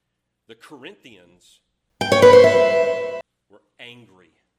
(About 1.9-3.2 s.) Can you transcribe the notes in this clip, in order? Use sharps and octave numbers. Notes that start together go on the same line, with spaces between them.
G5
C#5
B4
C5
E5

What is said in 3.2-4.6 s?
were angry